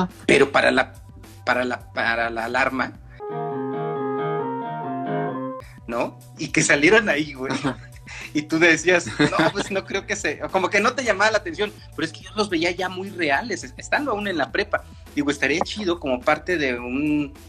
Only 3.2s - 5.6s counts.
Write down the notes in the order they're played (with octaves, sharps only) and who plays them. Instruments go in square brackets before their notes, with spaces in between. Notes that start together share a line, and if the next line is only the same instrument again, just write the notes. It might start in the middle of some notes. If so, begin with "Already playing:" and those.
Already playing: [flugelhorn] G#4
[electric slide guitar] D#3 A#3
C3
D#3 A#3
C3
D#3 A#3
[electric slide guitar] C3 [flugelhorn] A#4
[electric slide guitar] D#3 A#3
[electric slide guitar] C3 [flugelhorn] F4
[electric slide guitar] D#3 G#3 C4 D#4
[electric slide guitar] C3 [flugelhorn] C5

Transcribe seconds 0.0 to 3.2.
pero para la para la para la alarma,